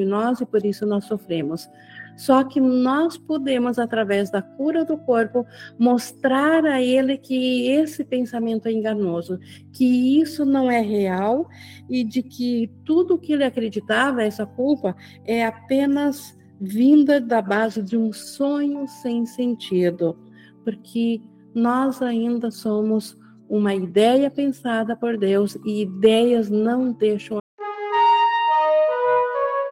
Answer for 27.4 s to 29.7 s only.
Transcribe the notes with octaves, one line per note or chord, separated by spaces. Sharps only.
G#4
A#5
D#5
B4
C#5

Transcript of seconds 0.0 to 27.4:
nós e por isso nós sofremos. Só que nós podemos, através da cura do corpo, mostrar a ele que esse pensamento é enganoso, que isso não é real e de que tudo que ele acreditava, essa culpa, é apenas vinda da base de um sonho sem sentido, porque nós ainda somos uma ideia pensada por Deus e ideias não deixam